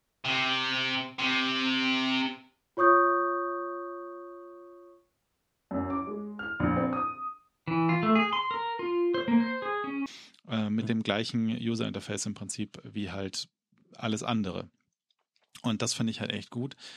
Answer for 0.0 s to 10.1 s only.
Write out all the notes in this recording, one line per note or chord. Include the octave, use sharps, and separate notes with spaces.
C3
C3
F4 C#5 C#6 D#6 G6
F#2
D6
G#3
F6
A#1
C4
D#6
E3
F4
A3
G#4
C6
A#4
F4
C5
A#3
C5
G#4
C#4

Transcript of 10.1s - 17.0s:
äh, mit dem gleichen User Interface im Prinzip wie halt alles andere. Und das finde ich halt echt gut,